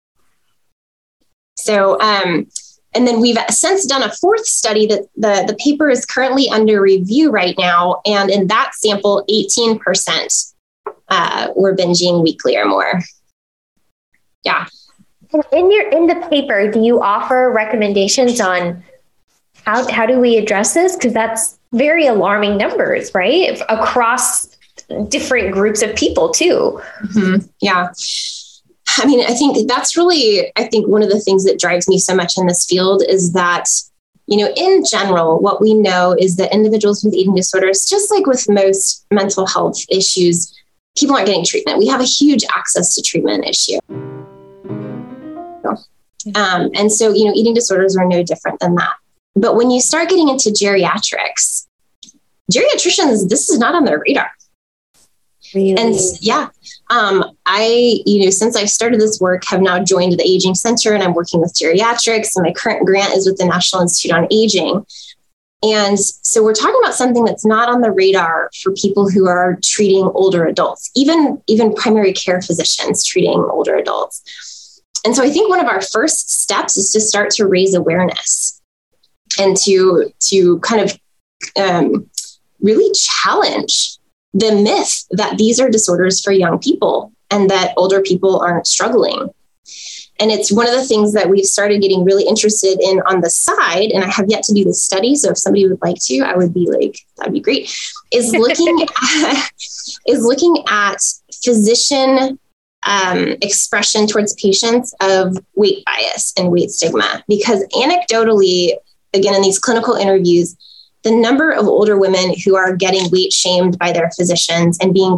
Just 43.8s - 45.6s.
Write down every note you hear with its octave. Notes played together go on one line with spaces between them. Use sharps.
C3 D#3 G3
G3
C3 D#3 G#3
C4
B3
C4
D#4
F4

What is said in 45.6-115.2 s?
Mm-hmm. Um, and so, you know, eating disorders are no different than that. But when you start getting into geriatrics, geriatricians, this is not on their radar. Really? And yeah, um, I, you know, since I started this work, have now joined the Aging Center and I'm working with geriatrics. And my current grant is with the National Institute on Aging. And so we're talking about something that's not on the radar for people who are treating older adults, even, even primary care physicians treating older adults. And so I think one of our first steps is to start to raise awareness and to, to kind of um, really challenge the myth that these are disorders for young people and that older people aren't struggling. And it's one of the things that we've started getting really interested in on the side. And I have yet to do the study. So if somebody would like to, I would be like, that'd be great. Is looking at is looking at physician um, expression towards patients of weight bias and weight stigma. Because anecdotally, again, in these clinical interviews, the number of older women who are getting weight shamed by their physicians and being